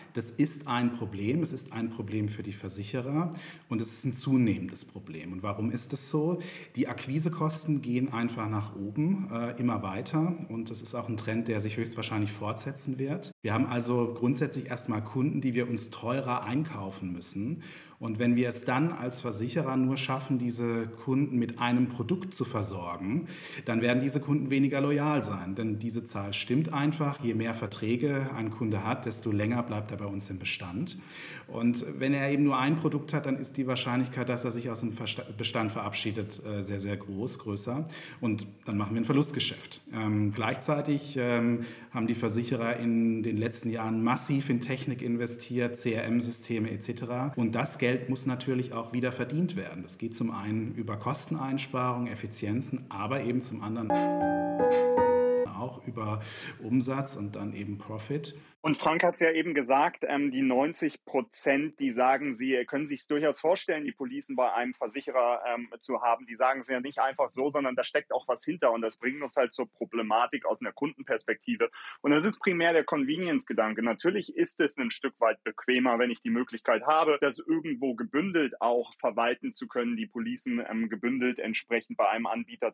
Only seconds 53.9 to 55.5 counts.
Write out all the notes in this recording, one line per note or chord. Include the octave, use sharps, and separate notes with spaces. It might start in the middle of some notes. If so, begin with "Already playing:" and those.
Already playing: F3 D4 G#5
D4 G5
B3 G#5
B3 A#5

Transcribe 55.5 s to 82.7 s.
auch über Umsatz und dann eben Profit. Und Frank hat es ja eben gesagt, ähm, die 90 Prozent, die sagen, sie können sich durchaus vorstellen, die Policen bei einem Versicherer ähm, zu haben. Die sagen es ja nicht einfach so, sondern da steckt auch was hinter. Und das bringt uns halt zur Problematik aus einer Kundenperspektive. Und das ist primär der Convenience-Gedanke. Natürlich ist es ein Stück weit bequemer, wenn ich die Möglichkeit habe, das irgendwo gebündelt auch verwalten zu können, die Policen ähm, gebündelt entsprechend bei einem Anbieter